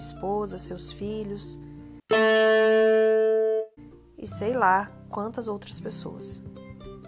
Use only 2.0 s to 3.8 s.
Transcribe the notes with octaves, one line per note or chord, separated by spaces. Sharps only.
A4 E5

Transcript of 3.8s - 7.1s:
e sei lá quantas outras pessoas.